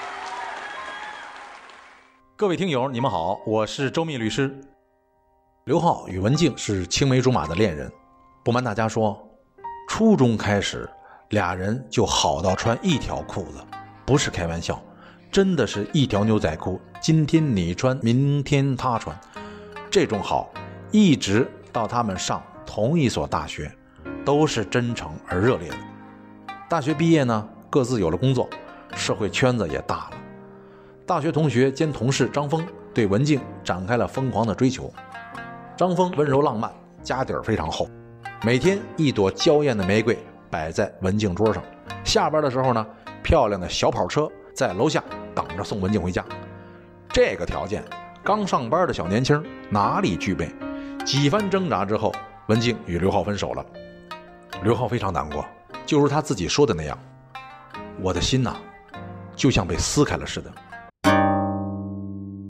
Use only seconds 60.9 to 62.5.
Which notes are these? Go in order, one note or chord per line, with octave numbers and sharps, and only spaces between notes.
G2 D#4 C#5 D5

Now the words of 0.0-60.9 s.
各位听友，你们好，我是周密律师。刘浩与文静是青梅竹马的恋人，不瞒大家说，初中开始，俩人就好到穿一条裤子，不是开玩笑，真的是一条牛仔裤，今天你穿，明天他穿。这种好，一直到他们上同一所大学，都是真诚而热烈的。大学毕业呢，各自有了工作，社会圈子也大了。大学同学兼同事张峰对文静展开了疯狂的追求。张峰温柔浪漫，家底儿非常厚，每天一朵娇艳的玫瑰摆在文静桌上。下班的时候呢，漂亮的小跑车在楼下等着送文静回家。这个条件。刚上班的小年轻哪里具备？几番挣扎之后，文静与刘浩分手了。刘浩非常难过，就如他自己说的那样：“我的心呐，就像被撕开了似的。